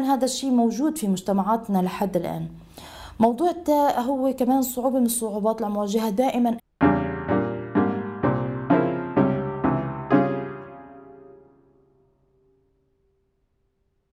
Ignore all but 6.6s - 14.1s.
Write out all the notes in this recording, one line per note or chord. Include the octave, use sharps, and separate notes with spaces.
E2 C#3 G3
A#2 G3 A#3
G#2 G3 A#3
C2 A#2 G3 C4
C#3 F3 C4 E4 A#4
C#2 C3 G3 C#4 G4
C#2 C3 E3
C#3 G3 C#4 F4 G#4